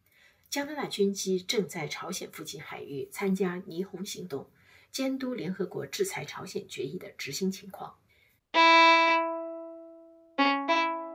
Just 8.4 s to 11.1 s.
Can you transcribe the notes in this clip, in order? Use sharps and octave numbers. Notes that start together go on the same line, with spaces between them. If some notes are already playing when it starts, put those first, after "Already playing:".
E4
C#4
E4